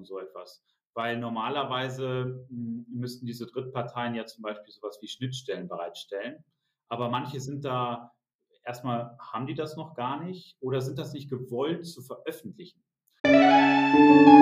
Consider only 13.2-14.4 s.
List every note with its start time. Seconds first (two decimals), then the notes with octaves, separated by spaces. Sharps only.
13.24 C#3 D5
13.33 E5
13.42 F#5
13.51 G#5
13.59 A5
13.93 D3
14.09 C#4
14.26 D4 G#5